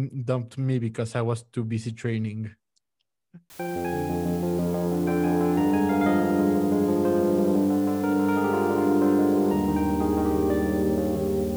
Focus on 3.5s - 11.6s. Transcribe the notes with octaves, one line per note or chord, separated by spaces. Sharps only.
F3 G5
F2
G#5
D3
F2
F2
F3
F2
F2
D3
D3 G5
F2 G#5
D3
G2 A#5
G#3 G#5
G2 F5
F5
F3 D#5
G2
G#3
G2
G#3
F3
F3 C5
G2
G2
D3
D3
D3
G2 A#4
D3
A#4
G#3 G#4
G4
D3 F4
D3
F4
G2
D3 C5
G#3
G2
D#2 A#5
D#3
G5
D#2
D#3 G#4
D#3
G4
D#2
G3 D5
D#2
D#2
D#2
D#2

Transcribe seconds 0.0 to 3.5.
dumped me because I was too busy training.